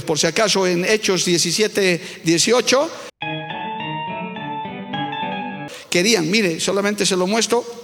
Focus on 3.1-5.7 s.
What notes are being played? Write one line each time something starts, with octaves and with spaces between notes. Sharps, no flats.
D#3 G#5
F#3 A3 A5
D#3 A#5
F#3 A3
D3 A5
G3 B3
D3 G#5
A5
G3 B3
G#5
D3